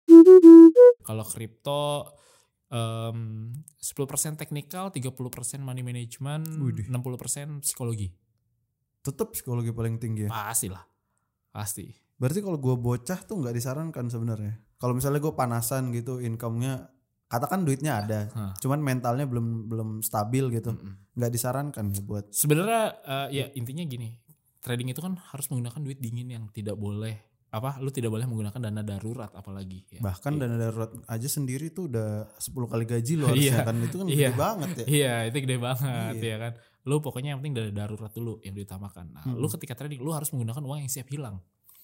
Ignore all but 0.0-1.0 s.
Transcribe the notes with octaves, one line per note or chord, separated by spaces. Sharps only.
E4
F#4
E4
B4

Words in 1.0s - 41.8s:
Kalau kripto em, 10% teknikal, 30% money management, Widih. 60% psikologi. Tetap psikologi paling tinggi ya. Pasti lah. Pasti. Berarti kalau gue bocah tuh nggak disarankan sebenarnya. Kalau misalnya gue panasan gitu, income-nya katakan duitnya ada, Hah. cuman mentalnya belum belum stabil gitu, nggak disarankan ya buat. Sebenarnya eh, ya intinya gini, trading itu kan harus menggunakan duit dingin yang tidak boleh apa lu tidak boleh menggunakan dana darurat apalagi ya. Bahkan dana darurat aja sendiri tuh udah 10 kali gaji lo harusnya Iya. kan itu kan Iya. gede banget ya. Iya, itu gede banget Iya. ya kan. Lu pokoknya yang penting dana darurat dulu yang diutamakan. Nah, lu ketika trading lu harus menggunakan uang yang siap hilang.